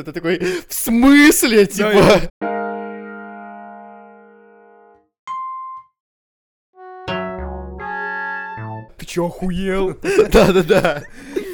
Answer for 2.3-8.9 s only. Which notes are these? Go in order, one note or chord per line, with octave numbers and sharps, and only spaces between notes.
G#3 D#4 A#4 F5
C6
F#4
F#2 F#3 E5
C#2 G#3
C#4 G#4 A5
A2